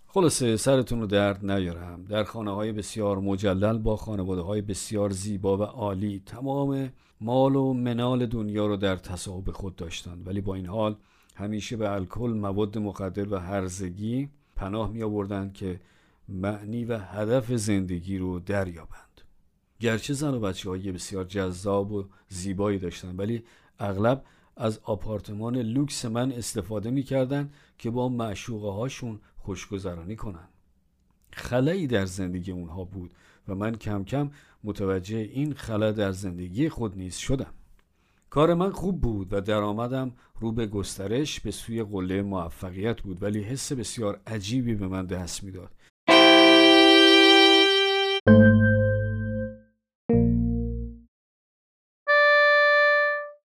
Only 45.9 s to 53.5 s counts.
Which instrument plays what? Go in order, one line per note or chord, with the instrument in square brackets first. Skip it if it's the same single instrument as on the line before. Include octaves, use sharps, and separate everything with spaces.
[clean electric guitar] E4 C5 [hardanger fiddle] G4 G5
[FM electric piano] G#1 G#2 A3 C5 G6
A#1 A#3
[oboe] D5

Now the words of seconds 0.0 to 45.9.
خلاصه سرتون رو درد نیارم. در خانه های بسیار مجلل با خانواده های بسیار زیبا و عالی تمام مال و منال دنیا رو در تصاحب خود داشتند. ولی با این حال همیشه به الکل مواد مخدر و هرزگی پناه می آوردند که معنی و هدف زندگی رو دریابند. گرچه زن و بچه های بسیار جذاب و زیبایی داشتند ولی اغلب از آپارتمان لوکس من استفاده می‌کردن که با معشوقه هاشون خوشگذرانی کنن خلایی در زندگی اونها بود و من کم کم متوجه این خلا در زندگی خود نیز شدم. کار من خوب بود و درآمدم رو به گسترش به سوی قله موفقیت بود ولی حس بسیار عجیبی به من دست می‌داد.